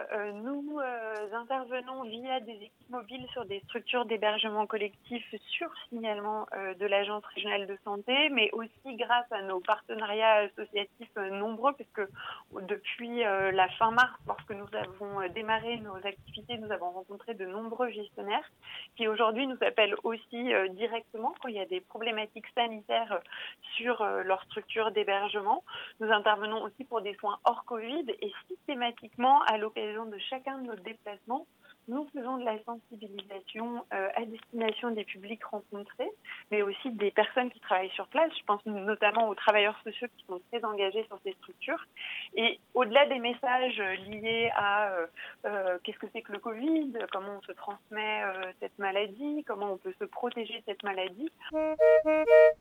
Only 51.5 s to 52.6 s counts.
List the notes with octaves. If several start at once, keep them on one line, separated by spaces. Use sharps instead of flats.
D#4
A#4 D#5
D#4
A#4 D#5